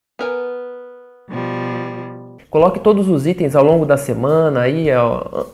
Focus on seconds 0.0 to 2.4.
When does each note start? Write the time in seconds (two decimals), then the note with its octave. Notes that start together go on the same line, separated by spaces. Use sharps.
0.19 B3 A#4 G#5
1.29 B2 F3 G3